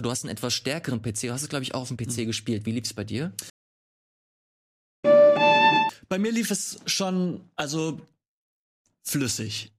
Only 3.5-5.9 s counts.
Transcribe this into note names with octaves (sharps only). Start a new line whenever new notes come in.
D5
A5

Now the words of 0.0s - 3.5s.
Du hast einen etwas stärkeren PC. Du hast es, glaube ich, auch auf dem PC mhm. gespielt. Wie lief's bei dir?